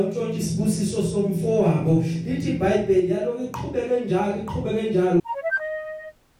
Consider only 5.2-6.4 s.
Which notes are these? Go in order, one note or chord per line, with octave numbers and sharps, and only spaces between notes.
A#5
C#5
E5
G6
D#5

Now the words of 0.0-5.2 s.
utshontsha isibusiso somfowabo. Lithi iBhayibheli yaloku iqhubeke njalo iqhubeke njalo.